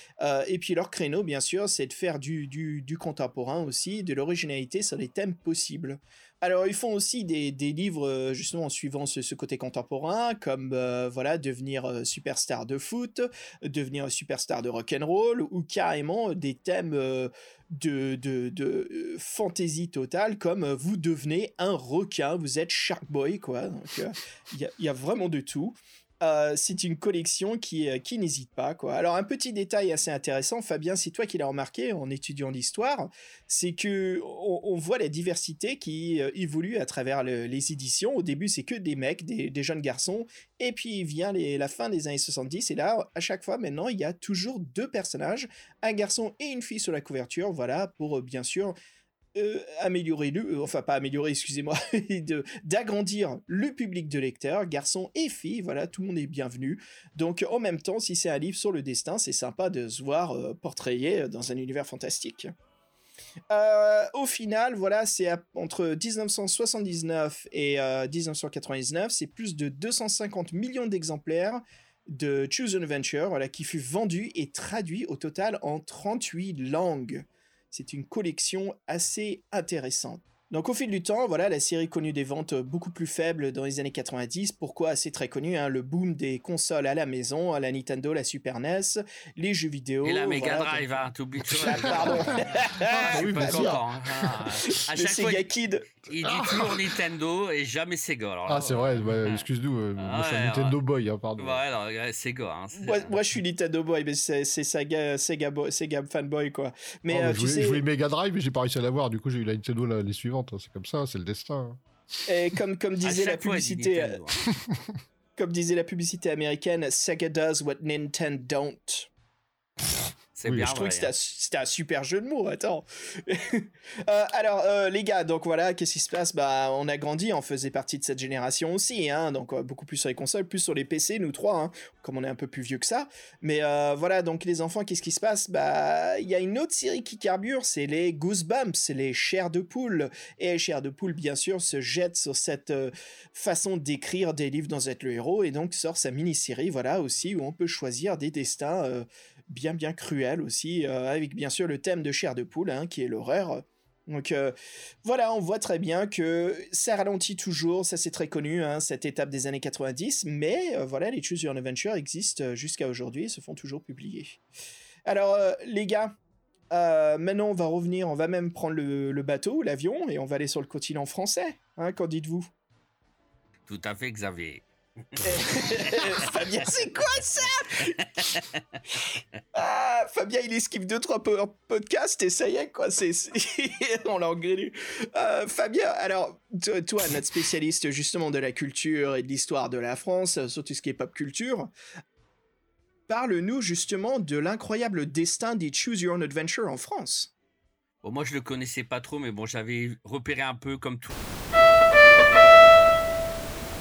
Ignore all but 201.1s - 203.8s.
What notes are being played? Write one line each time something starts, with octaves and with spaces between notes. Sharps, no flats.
E5
D5
E5